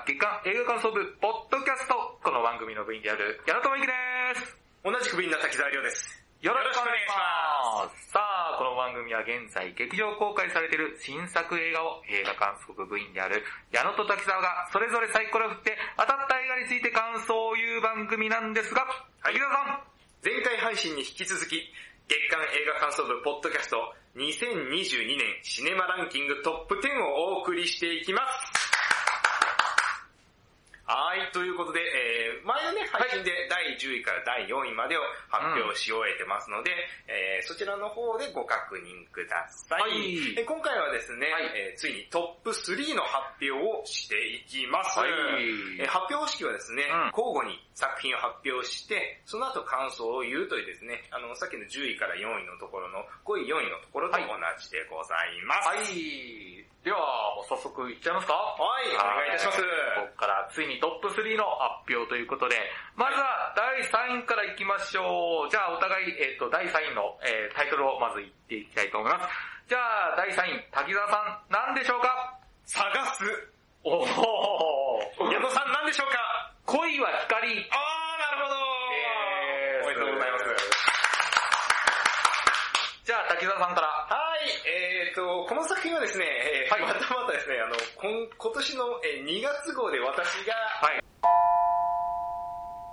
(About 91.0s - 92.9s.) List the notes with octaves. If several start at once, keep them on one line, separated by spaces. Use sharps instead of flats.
F5 A5 B5